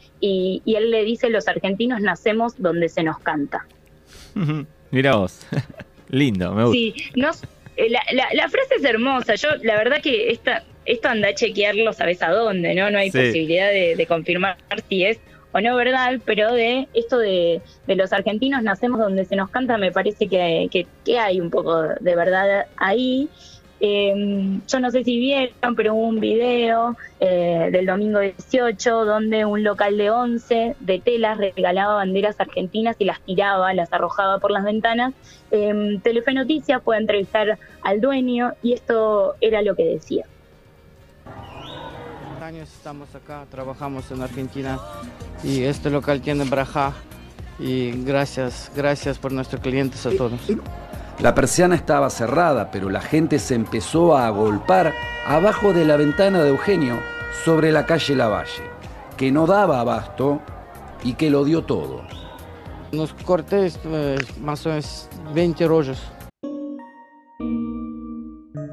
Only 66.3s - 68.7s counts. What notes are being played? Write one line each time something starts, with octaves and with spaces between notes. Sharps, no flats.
B3 D4 C#5
A#5
A#1 A#3 B3 D#4 D6
D3 D#5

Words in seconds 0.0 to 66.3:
y, él le dice, los argentinos nacemos donde se nos canta. Mira vos, lindo, me gusta. Sí, eh, la, frase es hermosa, yo la verdad que esta, esto anda a chequearlo, sabes a dónde, ¿no? No hay posibilidad de, confirmar si es o no verdad, pero de esto de, los argentinos nacemos donde se nos canta, me parece que, que, que hay un poco de verdad ahí. Eh, yo no sé si vieron, pero hubo un video eh, del domingo 18 donde un local de 11 de telas regalaba banderas argentinas y las tiraba, las arrojaba por las ventanas. Eh, Telefe Noticias puede entrevistar al dueño y esto era lo que decía. años estamos acá, trabajamos en Argentina y este local tiene braja y gracias, gracias por nuestros clientes a todos. La persiana estaba cerrada, pero la gente se empezó a agolpar abajo de la ventana de Eugenio sobre la calle Lavalle, que no daba abasto y que lo dio todo. Nos corté eh, más o menos 20 rollos,